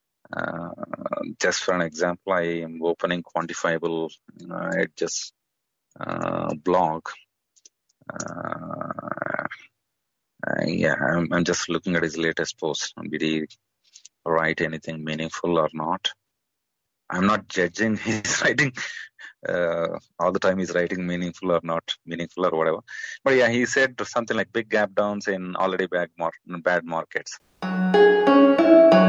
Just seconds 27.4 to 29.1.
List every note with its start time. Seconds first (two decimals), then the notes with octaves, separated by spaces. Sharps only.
27.62 F#3
27.94 G#4
28.27 C#4
28.58 E4
28.92 F#3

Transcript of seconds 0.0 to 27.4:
uh, just for an example, I am opening quantifiable uh, edges uh, blog. Uh, yeah, I'm, I'm, just looking at his latest post. Did he write anything meaningful or not? I'm not judging his writing uh, all the time. He's writing meaningful or not meaningful or whatever. But yeah, he said something like big gap downs in already bad, mar- bad markets,